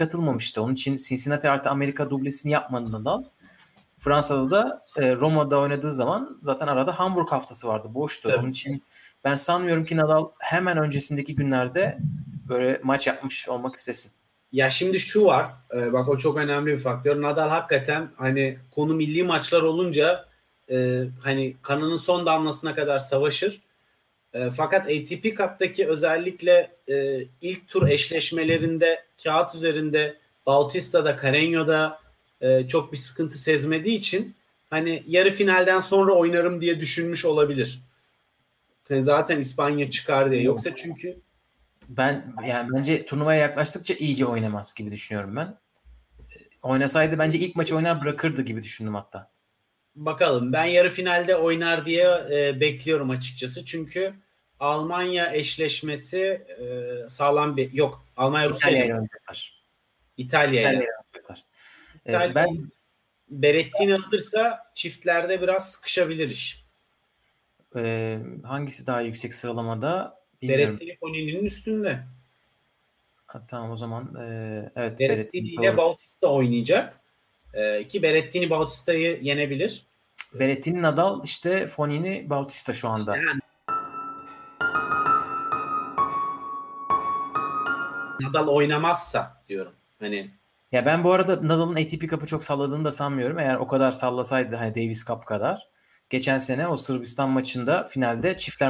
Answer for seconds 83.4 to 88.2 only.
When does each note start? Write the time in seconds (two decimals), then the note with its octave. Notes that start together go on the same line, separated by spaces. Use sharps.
83.68 E6
84.61 F6
84.75 D#6
84.91 D#6
85.06 E6
85.52 D#6
85.98 C#6
86.90 C#6
87.35 D#6
87.66 F6